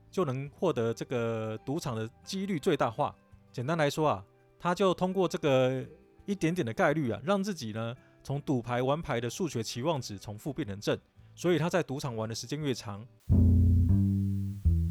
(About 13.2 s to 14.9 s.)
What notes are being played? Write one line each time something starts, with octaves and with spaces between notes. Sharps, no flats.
A#1 F2 G#3 B3
G2
E2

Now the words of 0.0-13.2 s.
就能获得这个赌场的几率最大化。简单来说啊，他就通过这个一点点的概率啊，让自己呢。从赌牌玩牌的数学期望值从负变成正，所以他在赌场玩的时间越长，